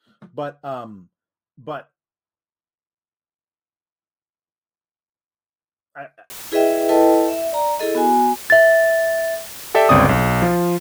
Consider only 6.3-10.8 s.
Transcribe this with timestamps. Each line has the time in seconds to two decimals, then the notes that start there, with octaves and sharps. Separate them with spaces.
6.52 E4 G#4 B4 D#5 E5 G5
6.89 E4 A4 B4 D#5 G5 A5
7.28 E5
7.52 D5 A#5
7.79 E4 G#4 A4 D#5
7.95 B3 F#4 G#5
8.50 E5 A6
9.74 G4 A4 D5 E5 G5
9.89 G1 C#2 C4 D5 D#6
10.09 B1
10.42 F3 F4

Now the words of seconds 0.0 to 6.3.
but um, but I,